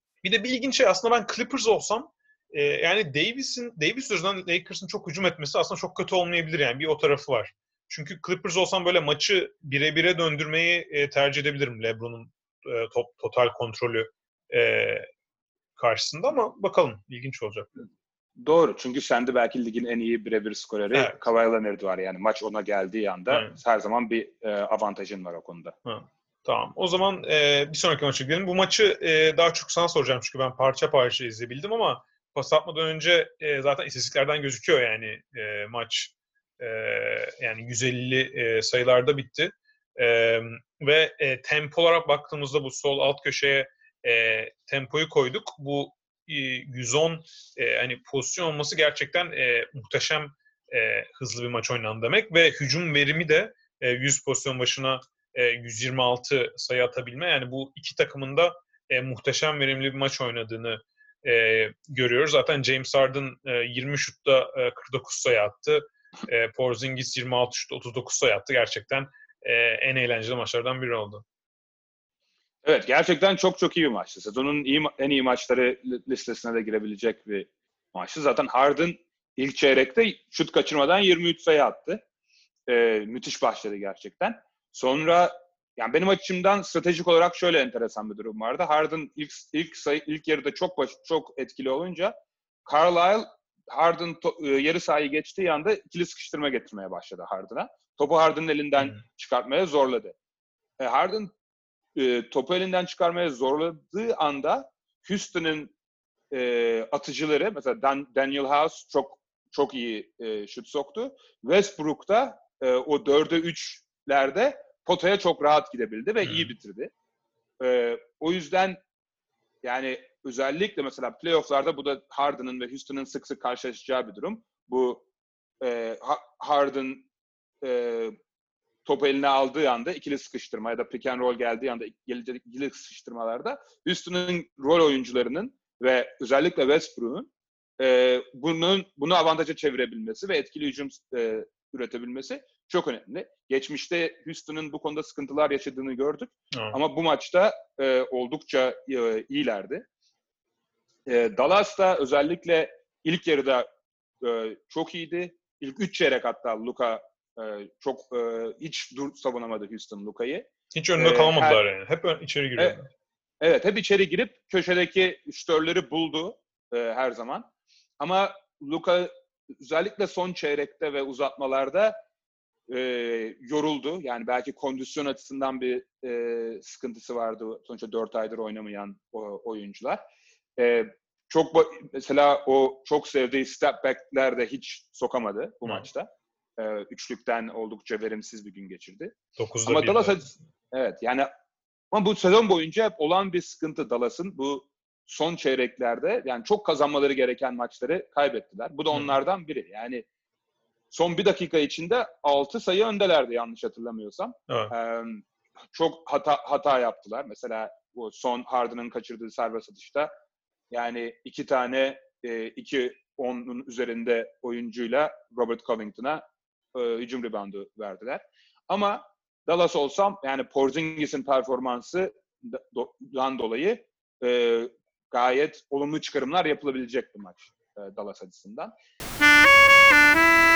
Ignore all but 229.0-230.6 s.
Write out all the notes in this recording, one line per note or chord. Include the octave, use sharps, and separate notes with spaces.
D4
C#5
C#5
D4
E4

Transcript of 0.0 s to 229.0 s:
bir de bir ilginç şey aslında ben Clippers olsam e, yani Davis'in Davis yüzünden Lakers'ın çok hücum etmesi aslında çok kötü olmayabilir yani bir o tarafı var. Çünkü Clippers olsam böyle maçı bire bire döndürmeyi e, tercih edebilirim LeBron'un e, top total kontrolü e, karşısında ama bakalım ilginç olacak. Doğru. Çünkü sende belki ligin en iyi birebir skoreri Evet. Kawhi Leonard var. Yani maç ona geldiği anda Aynen. her zaman bir e, avantajın var o konuda. Tamam. O zaman e, bir sonraki maça gidelim. Bu maçı e, daha çok sana soracağım çünkü ben parça parça izleyebildim ama pas atmadan önce e, zaten istatistiklerden gözüküyor yani e, maç e, yani 150 e, sayılarda bitti. E, ve e, tempo olarak baktığımızda bu sol alt köşeye e, tempoyu koyduk. Bu e, 110 e, hani pozisyon olması gerçekten e, muhteşem e, hızlı bir maç oynandı demek ve hücum verimi de e, 100 pozisyon başına e, 126 sayı atabilme. Yani bu iki takımın da e, muhteşem verimli bir maç oynadığını e, görüyoruz. Zaten James Harden e, 20 şutta e, 49 sayı attı. E, Porzingis 26 şutta 39 sayı attı. Gerçekten e, en eğlenceli maçlardan biri oldu. Evet gerçekten çok çok iyi bir maçtı. Sezonun iyi, en iyi maçları listesine de girebilecek bir maçtı. Zaten Harden ilk çeyrekte şut kaçırmadan 23 sayı attı. Ee, müthiş başladı gerçekten. Sonra yani benim açımdan stratejik olarak şöyle enteresan bir durum vardı. Harden ilk ilk sayı ilk yarıda çok baş, çok etkili olunca Carlisle Harden to, e, yarı sahayı geçtiği anda ikili sıkıştırma getirmeye başladı Harden'a. Topu Harden'ın elinden hmm. çıkartmaya zorladı. E, Harden e, topu elinden çıkarmaya zorladığı anda Houston'ın e, atıcıları mesela Dan, Daniel House çok çok iyi e, şut soktu. Westbrook da e, o 4'e 3'lerde potaya çok rahat gidebildi ve hmm. iyi bitirdi. E, o yüzden yani özellikle mesela playofflarda bu da Harden'ın ve Houston'ın sık sık karşılaşacağı bir durum. Bu e, Harden e, topu eline aldığı anda ikili sıkıştırma ya da pick and roll geldiği anda ikili sıkıştırmalarda Houston'ın rol oyuncularının ve özellikle Westbrook'un e, bunun bunu avantaja çevirebilmesi ve etkili hücum e, üretebilmesi çok önemli. Geçmişte Houston'ın bu konuda sıkıntılar yaşadığını gördük. Evet. Ama bu maçta e, oldukça e, iyilerdi. E, Dallas da özellikle ilk yarıda e, çok iyiydi. İlk üç çeyrek hatta Luka e, çok e, hiç dur savunamadı Houston Luka'yı. Hiç önünde e, kalmadılar her, yani. Hep içeri giriyorlar. Evet, evet, hep içeri girip köşedeki şütörleri buldu e, her zaman. Ama Luka özellikle son çeyrekte ve uzatmalarda e, yoruldu. Yani belki kondisyon açısından bir e, sıkıntısı vardı. Sonuçta 4 aydır oynamayan o, oyuncular. E, çok mesela o çok sevdiği step back'ler de hiç sokamadı bu Hı. maçta. E, üçlükten oldukça verimsiz bir gün geçirdi. 9'da ama Dallas evet yani ama bu sezon boyunca hep olan bir sıkıntı Dallas'ın bu son çeyreklerde yani çok kazanmaları gereken maçları kaybettiler. Bu da onlardan biri. Yani son bir dakika içinde 6 sayı öndelerdi yanlış hatırlamıyorsam. Evet. Ee, çok hata hata yaptılar. Mesela bu son Harden'ın kaçırdığı serbest atışta yani iki tane e, iki onun üzerinde oyuncuyla Robert Covington'a e, hücum reboundu verdiler. Ama Dallas olsam yani Porzingis'in performansından dolayı e, gayet olumlu çıkarımlar yapılabilecek bir maç e, Dallas açısından.